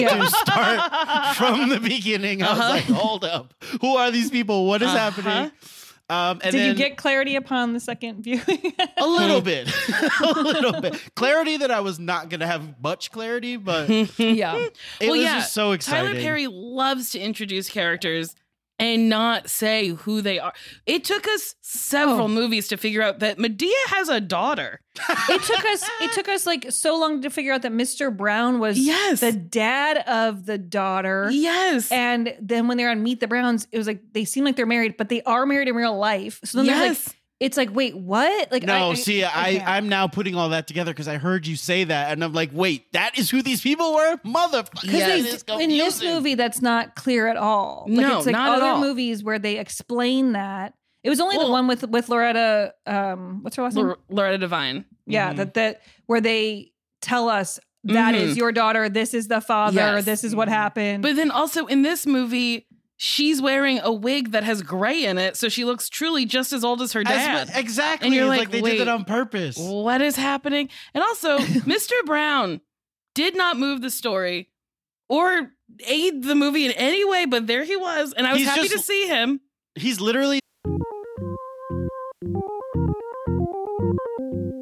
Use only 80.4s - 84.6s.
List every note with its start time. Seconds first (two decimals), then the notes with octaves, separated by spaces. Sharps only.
80.65 F2 C#3 E3 G#4
80.81 A#4
80.91 G#4
81.04 A#4
81.17 G2 F3 C5
81.70 F2 C3 F3
82.22 G2 F3
82.35 G4
82.48 G#4
82.61 C5
82.74 E2 C3 E3 A#4
82.88 G#4
83.00 A#4
83.14 C5
83.27 F2 C3 F3 A#4
83.40 F4
83.53 G4
83.67 G#4
83.79 G2 F3 A#4
83.98 C5
84.05 A#4
84.19 C4
84.32 G2 F3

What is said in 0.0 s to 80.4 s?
Yeah. to start from the beginning. I was Uh-huh. like, "Hold up, who are these people? What is Uh-huh. happening?" Um, and did you get clarity upon the second viewing? A little bit, a little bit. Clarity that I was not going to have much clarity, but yeah, it yeah was just so exciting. Tyler Perry loves to introduce characters and not say who they are. It took us several Oh. movies to figure out that Madea has a daughter. it took us it took us like so long to figure out that Mr. Brown was Yes. the dad of the daughter. Yes. And then when they're on Meet the Browns, it was like they seem like they're married, but they are married in real life. So then there's yes. like it's like, wait, what? Like No, I, see, I, can't. I'm now putting all that together because I heard you say that, and I'm like, wait, that is who these people were, motherfucker. because that they- is in this movie that's not clear at all. Like No, it's like not at other all. movies where they explain that. It was only the one with with Loretta um what's her last name? Lor- Loretta Devine. Yeah, Mm-hmm. that that where they tell us that is Mhm. your daughter, this is the father, Yes. this is what happened. But then also in this movie, she's wearing a wig that has gray in it, so she looks truly just as old as her As dad. what- exactly. And you're It's like, they did it on purpose. What is happening? And also, Mr. Brown did not move the story or aid the movie in any way, but there he was, and I was He's happy just- to see him. He's literally